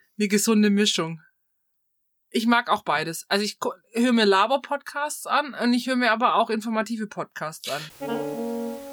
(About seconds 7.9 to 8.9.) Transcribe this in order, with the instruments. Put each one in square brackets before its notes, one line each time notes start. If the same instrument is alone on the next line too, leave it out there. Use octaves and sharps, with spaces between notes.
[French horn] D3 [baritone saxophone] C#4
[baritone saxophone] A#3
C#4
[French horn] A#3